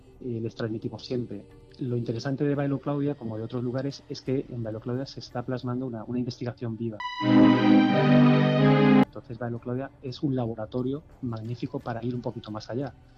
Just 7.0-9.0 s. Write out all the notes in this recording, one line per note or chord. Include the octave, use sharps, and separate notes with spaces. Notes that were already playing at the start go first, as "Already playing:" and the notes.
Already playing: B5
B2 G#3 C4 D#4
G5
D3 G3 B3 D#5
D#5
D3 G#3 C4 G#4